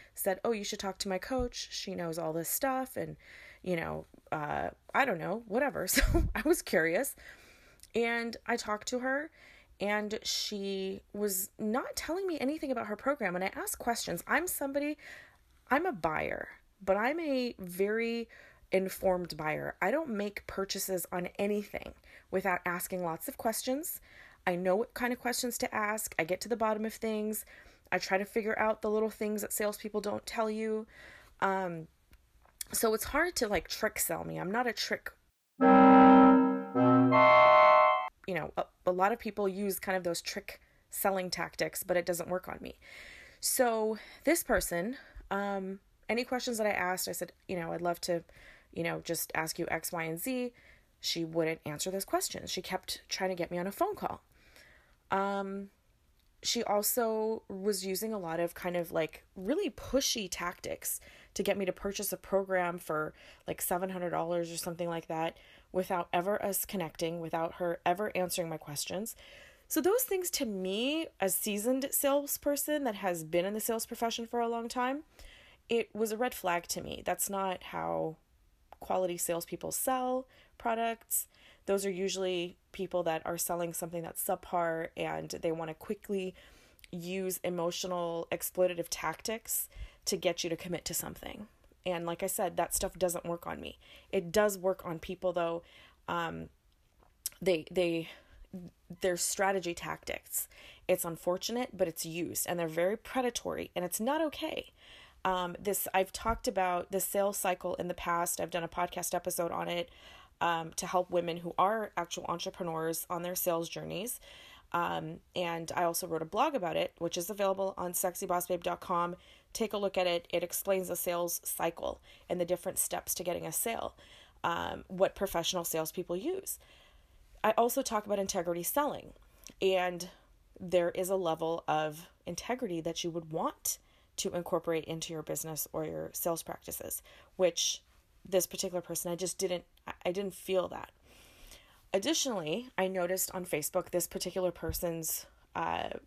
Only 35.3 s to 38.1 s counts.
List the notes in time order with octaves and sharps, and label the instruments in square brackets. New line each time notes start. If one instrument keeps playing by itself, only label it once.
[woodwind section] D#3 F#3 G3 C4
B2 C4
D#5 E5 F#5 A5 C6 C#6